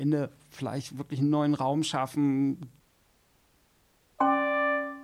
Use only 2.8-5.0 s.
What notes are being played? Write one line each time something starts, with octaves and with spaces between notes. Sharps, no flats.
C#4 D5 G5 C6